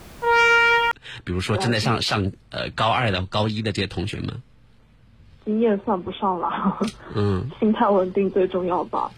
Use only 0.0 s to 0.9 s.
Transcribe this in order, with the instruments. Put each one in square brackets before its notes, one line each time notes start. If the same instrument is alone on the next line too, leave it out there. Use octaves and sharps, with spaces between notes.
[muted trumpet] A#4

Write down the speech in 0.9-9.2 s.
比如说正在上上呃高二的、高一的这些同学们，经验算不上了，嗯， 心态稳定最重要吧。